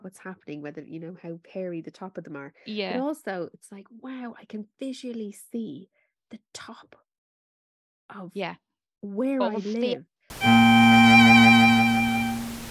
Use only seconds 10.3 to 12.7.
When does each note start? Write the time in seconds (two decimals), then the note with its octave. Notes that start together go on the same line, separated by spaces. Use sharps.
10.42 A#2 G5